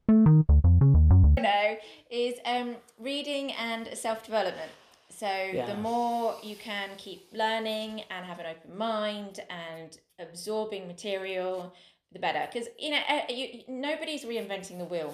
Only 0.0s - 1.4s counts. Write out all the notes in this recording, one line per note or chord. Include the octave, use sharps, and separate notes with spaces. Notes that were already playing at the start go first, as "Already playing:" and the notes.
A3
D#3
D2
F2
C#3
D#2
F#2
D2